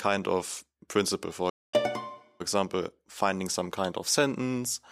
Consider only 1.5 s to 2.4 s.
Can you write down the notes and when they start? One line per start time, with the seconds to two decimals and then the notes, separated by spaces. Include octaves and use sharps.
1.75 D5
1.85 F#5
1.95 C6